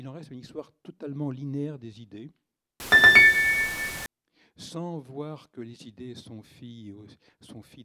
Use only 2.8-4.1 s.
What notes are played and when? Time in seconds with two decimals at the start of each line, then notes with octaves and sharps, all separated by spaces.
2.92 A6
3.04 A6
3.15 C#7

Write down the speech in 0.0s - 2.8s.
il en reste une histoire totalement linéaire des idées